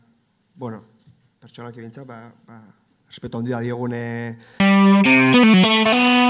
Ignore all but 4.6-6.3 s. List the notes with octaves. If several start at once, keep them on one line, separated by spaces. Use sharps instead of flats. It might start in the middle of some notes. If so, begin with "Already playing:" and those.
Already playing: G3
C3
B3
A3
F#3
A3
A3
B3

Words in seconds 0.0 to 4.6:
bueno, pertsonak ibintza, ba, ba, respetu handia diogune